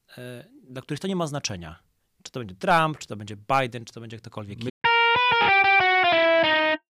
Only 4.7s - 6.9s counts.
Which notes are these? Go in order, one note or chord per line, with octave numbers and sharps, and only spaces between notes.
A#4
B4
A#4
G#4
G4
G4
F#4
F4
E4
D#4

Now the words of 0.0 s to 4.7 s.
e, dla których to nie ma znaczenia czy to będzie Trump, czy to będzie Biden, czy to będzie ktokolwiek inny.